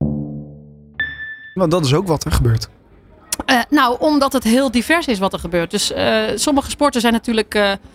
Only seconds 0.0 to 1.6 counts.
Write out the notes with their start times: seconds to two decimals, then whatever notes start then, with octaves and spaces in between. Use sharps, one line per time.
0.01 D2
1.00 A6